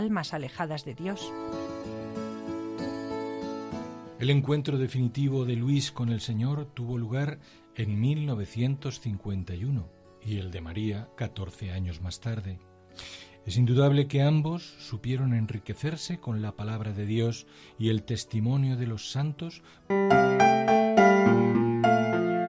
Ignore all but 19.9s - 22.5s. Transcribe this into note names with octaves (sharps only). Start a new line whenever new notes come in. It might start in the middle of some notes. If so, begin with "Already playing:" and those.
Already playing: G3
C3 F5
A3 G5
A3 G5
G3 F5
A#2
A#2
A3 F5
F3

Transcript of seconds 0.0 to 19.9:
almas alejadas de Dios. El encuentro definitivo de Luis con el Señor tuvo lugar en 1951 y el de María 14 años más tarde. Es indudable que ambos supieron enriquecerse con la palabra de Dios y el testimonio de los santos